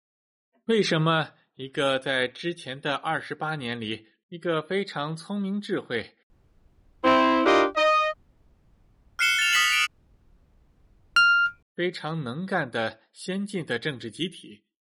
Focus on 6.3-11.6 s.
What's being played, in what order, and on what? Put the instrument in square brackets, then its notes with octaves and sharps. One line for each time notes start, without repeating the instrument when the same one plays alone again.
[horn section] C4 E4
D4 E4 F4 G4 A#4 D#5
D#5
[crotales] F6 F#6 C7 C#7 E7 G7
A6 F7
D#6 F6 B6 C7 E7 F#7
D7
[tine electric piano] F6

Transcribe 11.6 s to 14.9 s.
非常能干的先进的政治集体，